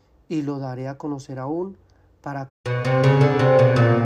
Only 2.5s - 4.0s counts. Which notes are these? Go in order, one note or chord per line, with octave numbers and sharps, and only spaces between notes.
B2
C3
C#3
D3
C3
B2
A#2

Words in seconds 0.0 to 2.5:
y lo daré a conocer aún, para